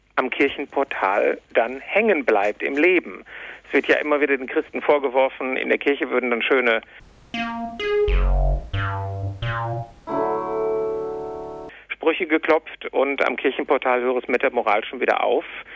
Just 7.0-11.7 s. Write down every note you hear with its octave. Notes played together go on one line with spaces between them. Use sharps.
A#3
G#4
F#1
G2
A#2
D3 F#3 A3 E4